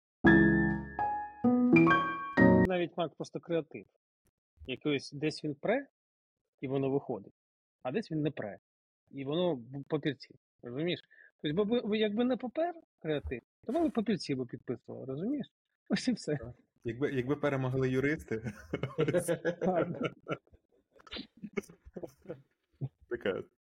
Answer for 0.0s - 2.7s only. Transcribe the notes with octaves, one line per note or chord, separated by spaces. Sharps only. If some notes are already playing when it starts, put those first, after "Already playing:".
C#2 E3 G#6 A6
G#5
B3
E3 D7
C#6 G6
F2 A#2 F#3 D#4 A#6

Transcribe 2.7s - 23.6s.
навіть Марк просто креатив. Якось десь він пре, і воно виходить, а десь він не пре. І воно папірці. Розумієш? Тобто, бо якби не папер креатив, то ви папірці би підписували, розумієш? Ось і все. Якби якби перемогли юристи. таке.